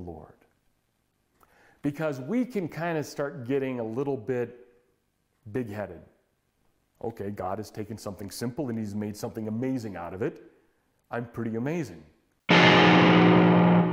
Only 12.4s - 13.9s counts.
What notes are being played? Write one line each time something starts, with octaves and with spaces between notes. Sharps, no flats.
F3 D#4 F#4 G#4 C#5 A5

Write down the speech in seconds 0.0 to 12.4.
Lord. Because we can kind of start getting a little bit big headed. Okay, God has taken something simple and He's made something amazing out of it. I'm pretty amazing.